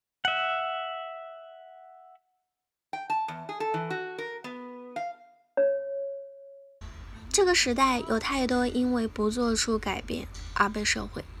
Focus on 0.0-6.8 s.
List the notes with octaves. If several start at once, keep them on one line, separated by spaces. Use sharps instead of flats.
E5 F#5
G5
A5
E2
G#4
A4
E3
F#4
A#4
B3
F5
C#5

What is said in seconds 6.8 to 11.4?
这个时代有太多因为不做出改变而被社会